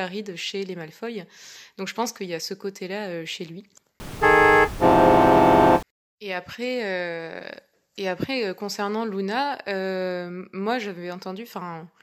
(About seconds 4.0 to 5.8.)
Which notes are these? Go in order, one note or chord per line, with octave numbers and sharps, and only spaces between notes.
D#3 G#4 A4
E2 G#2 C3 F3